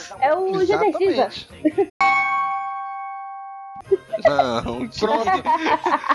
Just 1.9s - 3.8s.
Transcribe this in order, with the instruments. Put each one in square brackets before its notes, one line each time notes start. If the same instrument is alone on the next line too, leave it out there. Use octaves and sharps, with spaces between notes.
[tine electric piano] G5 C#6 C#7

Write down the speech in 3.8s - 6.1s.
Não, pronto.